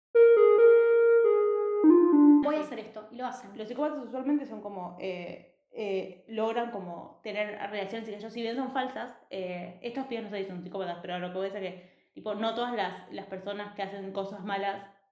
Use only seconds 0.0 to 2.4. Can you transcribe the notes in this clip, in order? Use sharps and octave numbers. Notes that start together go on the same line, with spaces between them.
A#4
G#4
A#4
G#4
D#4
F4
D4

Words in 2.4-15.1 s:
voy a hacer esto y lo hacen. Los psicópatas usualmente son como, eh, eh, logran como tener relaciones y que ellos si bien son falsas, eh, estos pibes no se dicen psicópatas, pero lo que voy a decir es que, tipo, no todas las, las personas que hacen cosas malas